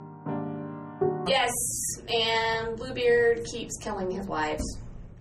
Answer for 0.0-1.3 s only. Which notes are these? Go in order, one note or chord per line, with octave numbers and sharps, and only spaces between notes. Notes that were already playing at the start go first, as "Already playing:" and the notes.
Already playing: G#2 D#3 G3 A#3 D4
G#2 D#3 G3 A#3 D4
D#3 G3 A#3 D4 F#4